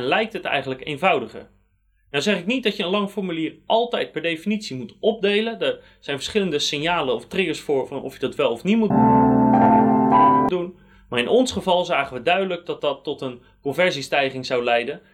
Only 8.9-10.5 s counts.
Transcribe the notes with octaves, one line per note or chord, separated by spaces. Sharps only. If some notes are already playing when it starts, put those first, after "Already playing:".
Already playing: D2 C3 G3 F5 A5
G5
F5 A5
G5 B5